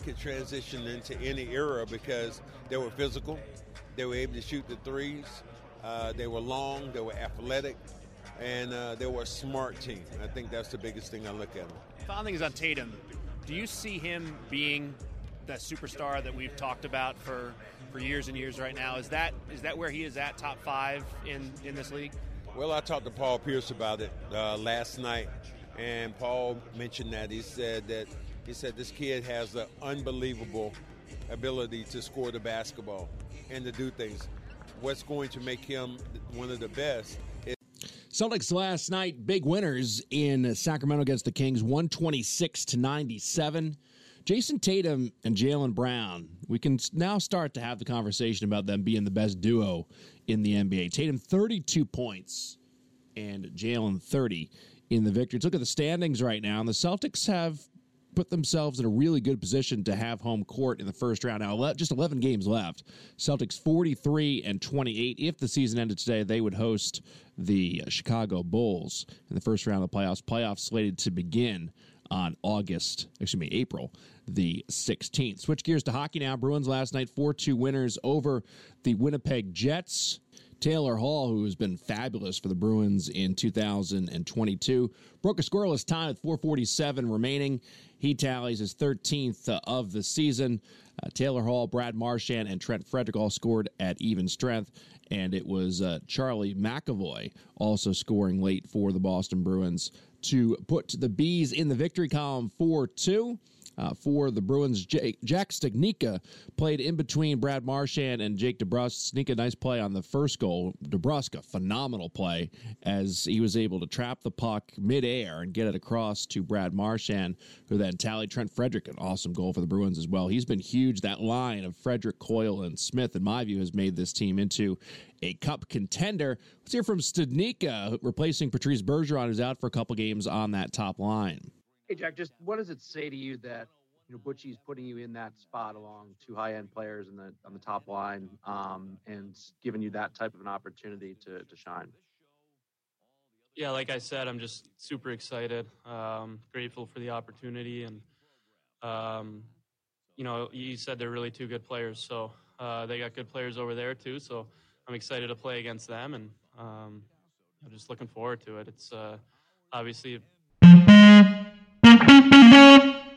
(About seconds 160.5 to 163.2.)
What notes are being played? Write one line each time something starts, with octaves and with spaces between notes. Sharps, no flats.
F3
G#3
A#3
C#4
C#4
A#3
C#4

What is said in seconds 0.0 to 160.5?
could transition into any era because they were physical, they were able to shoot the threes, uh, they were long, they were athletic, and uh, they were a smart team. I think that's the biggest thing I look at them. Final thing is on Tatum. Do you see him being that superstar that we've talked about for, for years and years right now? Is that is that where he is at top five in, in this league? Well, I talked to Paul Pierce about it uh, last night and Paul mentioned that he said that he said this kid has an unbelievable ability to score the basketball and to do things. What's going to make him one of the best Celtics last night, big winners in Sacramento against the Kings, 126 to 97. Jayson Tatum and Jaylen Brown, we can now start to have the conversation about them being the best duo in the NBA. Tatum, 32 points, and Jaylen, 30 in the victory. Let's look at the standings right now, and the Celtics have put themselves in a really good position to have home court in the first round. Now, just 11 games left. Celtics 43 and 28. If the season ended today, they would host the uh, Chicago Bulls in the first round of the playoffs. Playoffs slated to begin on August, excuse me, April the 16th. Switch gears to hockey now. Bruins last night 4 2 winners over the Winnipeg Jets. Taylor Hall, who has been fabulous for the Bruins in 2022, broke a scoreless tie with 447 remaining. He tallies his 13th uh, of the season. Uh, Taylor Hall, Brad Marchand, and Trent Frederic all scored at even strength, and it was uh, Charlie McAvoy also scoring late for the Boston Bruins to put the Bees in the victory column 4 2 uh, for the Bruins. Jack Studnicka played in between Brad Marchand and Jake DeBrusk. Studnicka, nice play on the first goal. DeBrusk, phenomenal play as he was able to trap the puck midair and get it across to Brad Marchand, who then tallied Trent Frederic, an awesome goal for the Bruins as well. He's been huge. That line of Frederic, Coyle, and Smith, in my view, has made this team into a cup contender. Let's hear from Studnicka, replacing Patrice Bergeron, who's out for a couple games on that top line. Hey, Jack, just what does it say to you that you know Butchie's putting you in that spot along two high end players in the on the top line, um, and giving you that type of an opportunity to to shine? Yeah, like I said, I'm just super excited, um, grateful for the opportunity, and um, you know, you said they're really two good players, so uh, they got good players over there too. So I'm excited to play against them, and um, I'm just looking forward to it. It's uh, obviously,